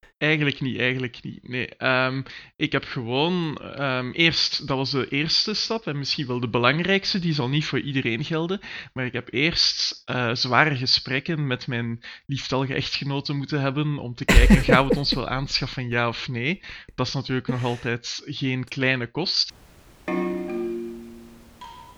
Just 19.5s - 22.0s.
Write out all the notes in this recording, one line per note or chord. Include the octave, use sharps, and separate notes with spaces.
F#3 C4 D4 E4 F4 F#5
A#3 F4
A#5 B5